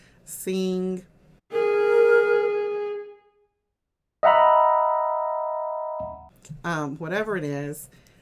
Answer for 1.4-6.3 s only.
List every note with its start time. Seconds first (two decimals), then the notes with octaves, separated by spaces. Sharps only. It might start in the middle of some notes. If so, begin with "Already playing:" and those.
1.53 G#4 A#4
4.23 D#5 E5 F#5 A#5 B5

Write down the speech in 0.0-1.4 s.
sing,